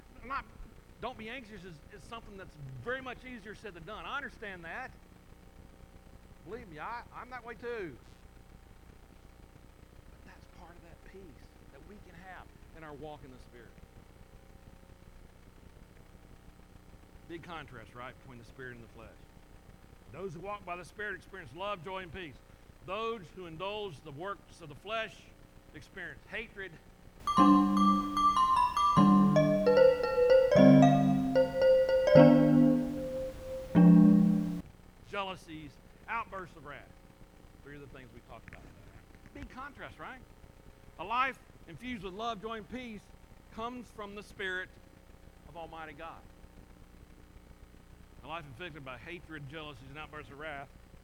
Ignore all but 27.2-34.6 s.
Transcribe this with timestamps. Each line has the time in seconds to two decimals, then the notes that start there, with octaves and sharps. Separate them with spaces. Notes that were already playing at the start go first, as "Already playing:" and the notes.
27.27 D6
27.37 G3 D4 C6
27.77 D6
28.17 D6
28.36 C6
28.56 B5
28.77 D6
28.97 D#3 G3 D4 C6
29.36 D#5
29.66 B4
29.77 C5
30.03 B4
30.30 C5
30.52 D5
30.55 D3 G3 C4 D#5
30.82 F5
31.35 C5
31.62 C5
31.89 C5
32.07 D5
32.15 D#3 B3 D4 C5
33.75 F3 G#3 D4